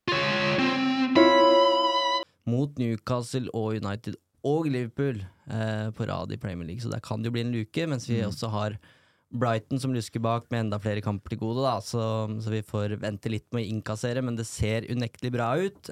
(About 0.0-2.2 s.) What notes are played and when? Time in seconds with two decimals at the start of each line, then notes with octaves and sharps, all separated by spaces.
0.08 F4 C#5
0.59 C4
1.16 E4 F4 C#5 B5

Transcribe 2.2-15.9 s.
mot Newcastle og United og Liverpool eh, på rad i Premier League, så der kan det jo bli en luke. Mens vi også har Brighton som lusker bak med enda flere kamper til gode, da, så, så vi får vente litt med å innkassere, men det ser unektelig bra ut.